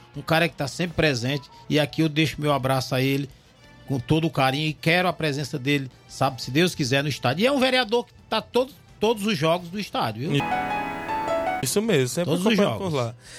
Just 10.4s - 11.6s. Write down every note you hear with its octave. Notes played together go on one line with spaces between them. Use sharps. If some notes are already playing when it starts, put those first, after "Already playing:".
Already playing: G#2 E3 B3 E4 G#5 A5
F#5
G#5
A5
E5
F#5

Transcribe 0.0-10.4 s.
um cara que está sempre presente. E aqui eu deixo meu abraço a ele com todo o carinho e quero a presença dele, sabe, se Deus quiser, no estádio. E é um vereador que está todo todos os jogos do estádio, viu?